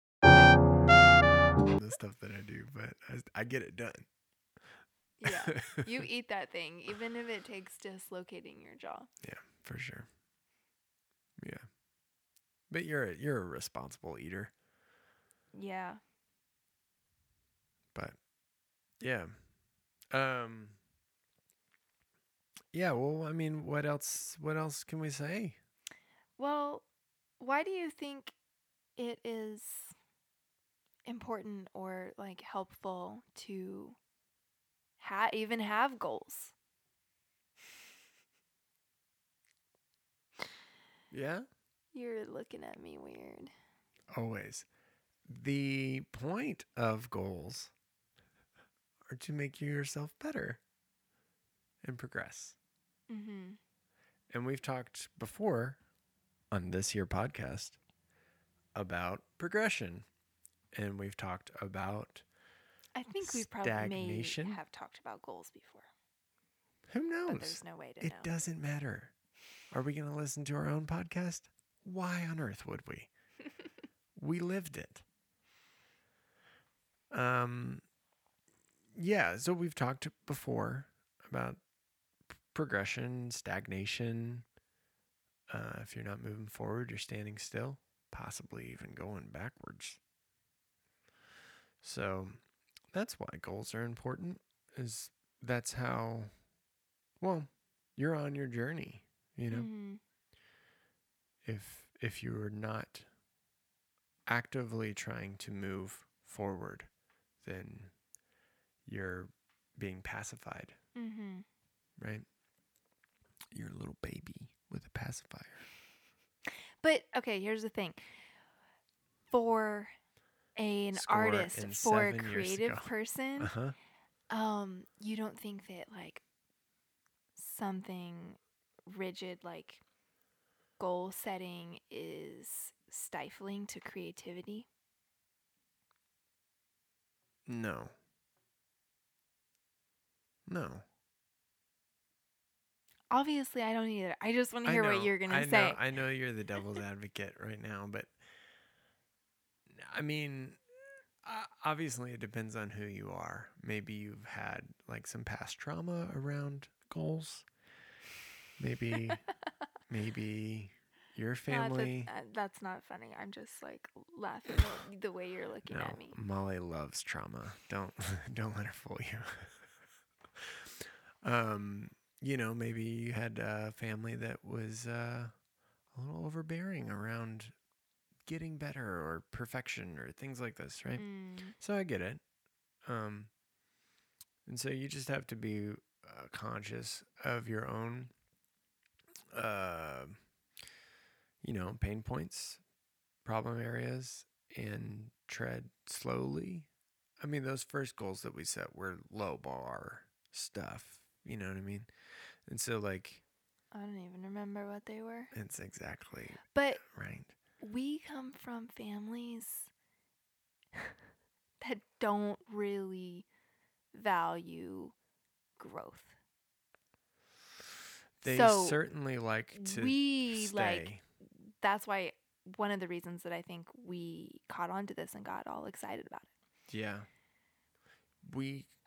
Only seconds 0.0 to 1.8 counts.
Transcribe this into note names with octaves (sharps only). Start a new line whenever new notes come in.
E2 C#3 F3 G5
F5
D5
D3 G3